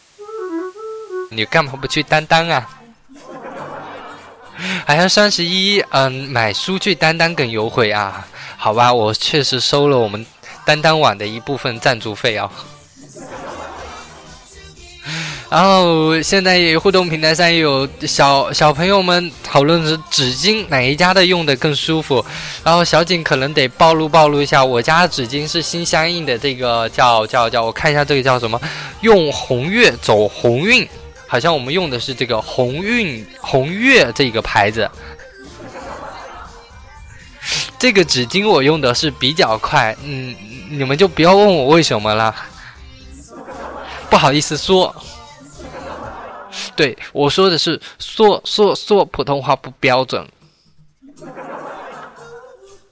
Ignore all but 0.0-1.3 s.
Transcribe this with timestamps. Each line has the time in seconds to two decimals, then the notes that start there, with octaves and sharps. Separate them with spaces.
0.18 G#4
0.28 A4
0.38 F#4
0.48 E4
0.58 F#4
0.74 G#4
0.78 A4
1.03 G#4
1.09 F#4